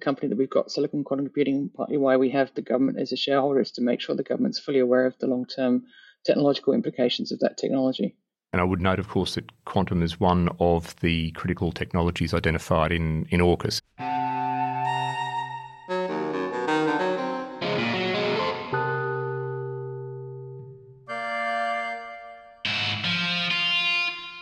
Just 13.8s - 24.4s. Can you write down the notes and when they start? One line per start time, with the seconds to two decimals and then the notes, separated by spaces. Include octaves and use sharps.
13.99 C3 C4 G4 F#5 A5
14.86 A#5
15.89 F#3
16.08 D#2
16.32 F#2
16.52 B2
16.68 D#3
16.87 D3
16.99 F#3
17.17 C4
17.62 F3 G#3
17.78 A#2
17.93 F#3
18.14 B2 G#3
18.36 A4 C5
18.72 C3 G4 A#4 A5 D#6 F#6
21.09 A#3 D5 F5 G6
22.66 G#2 E4
23.05 F3
23.51 F4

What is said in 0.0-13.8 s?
company that we've got, Silicon Quantum Computing, partly why we have the government as a shareholder is to make sure the government's fully aware of the long-term technological implications of that technology. And I would note, of course, that quantum is one of the critical technologies identified in, in AUKUS,